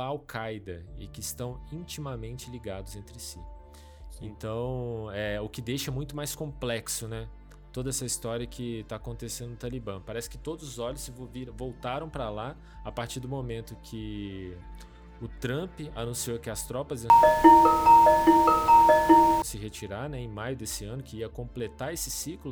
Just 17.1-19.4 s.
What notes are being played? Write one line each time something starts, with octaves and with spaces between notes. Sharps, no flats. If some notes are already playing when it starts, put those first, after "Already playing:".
Already playing: A#5
D#5
E4
A#4
A#5
D#5
E4
A#4
A#5
D#5
E4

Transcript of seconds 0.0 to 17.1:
à Al-Qaeda e que estão intimamente ligados entre si. Então, é o que deixa muito mais complexo, né? Toda essa história que está acontecendo no Talibã. Parece que todos os olhos se voltaram para lá a partir do momento que O Trump anunciou que as tropas iam